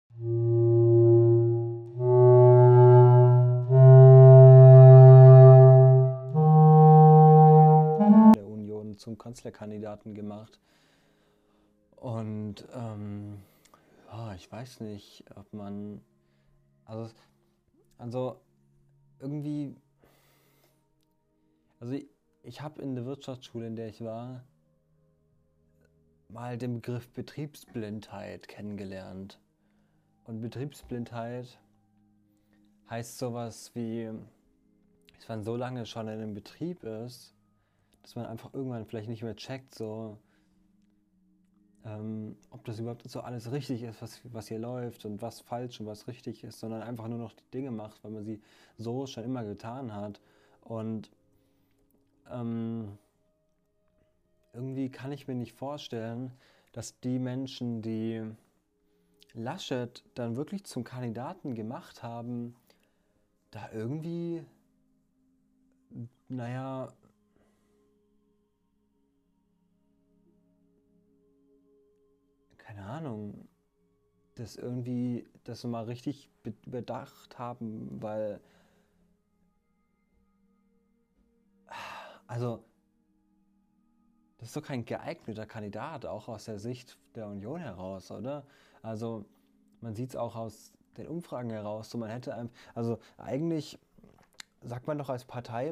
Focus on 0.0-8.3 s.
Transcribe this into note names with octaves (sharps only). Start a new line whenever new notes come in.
A#2
B2
C3
D#3
G#3
A3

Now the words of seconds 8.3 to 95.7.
der Union zum Kanzlerkandidaten gemacht. Und ähm, oh, ich weiß nicht, ob man. Also, also irgendwie. Also ich, ich habe in der Wirtschaftsschule, in der ich war, mal den Begriff Betriebsblindheit kennengelernt. Und Betriebsblindheit heißt sowas wie, dass man so lange schon in einem Betrieb ist, dass man einfach irgendwann vielleicht nicht mehr checkt, so, ähm, ob das überhaupt so alles richtig ist, was, was hier läuft und was falsch und was richtig ist, sondern einfach nur noch die Dinge macht, weil man sie so schon immer getan hat. Und ähm, irgendwie kann ich mir nicht vorstellen, dass die Menschen, die Laschet dann wirklich zum Kandidaten gemacht haben, da irgendwie, naja, keine Ahnung, das irgendwie, das mal richtig überdacht haben, weil, also, das ist doch kein geeigneter Kandidat, auch aus der Sicht der Union heraus, oder? Also man sieht es auch aus den Umfragen heraus. So man hätte einem, also eigentlich sagt man doch als Partei,